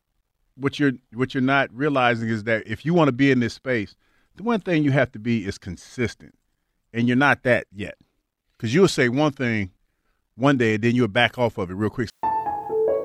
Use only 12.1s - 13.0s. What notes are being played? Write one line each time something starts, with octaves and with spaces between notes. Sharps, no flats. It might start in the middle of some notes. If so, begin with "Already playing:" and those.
A5
G#5
A4
C#5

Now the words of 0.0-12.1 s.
what you're what you're not realizing is that if you want to be in this space, the one thing you have to be is consistent, and you're not that yet. Because you'll say one thing one day, and then you'll back off of it real quick.